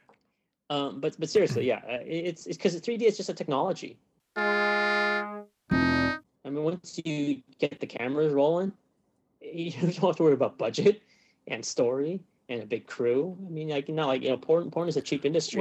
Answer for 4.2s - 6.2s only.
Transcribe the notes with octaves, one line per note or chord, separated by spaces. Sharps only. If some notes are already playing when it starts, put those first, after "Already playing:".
G#3 F4
F1 E3 D4 D#4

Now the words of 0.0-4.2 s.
um, but but seriously, yeah, uh, it's it's because 3D is just a technology.